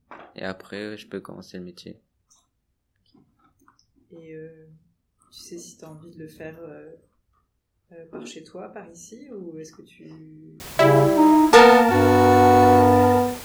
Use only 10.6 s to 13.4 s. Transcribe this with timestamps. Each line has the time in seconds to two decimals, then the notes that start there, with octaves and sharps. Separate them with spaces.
10.79 C#3 G3 E4
11.17 D#4
11.53 A#3 B3 A#4 A5
11.91 G2 B3 F#4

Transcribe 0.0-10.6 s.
Et après, je peux commencer le métier. Et euh, tu sais si tu as envie de le faire euh, euh, par chez toi, par ici, ou est-ce que tu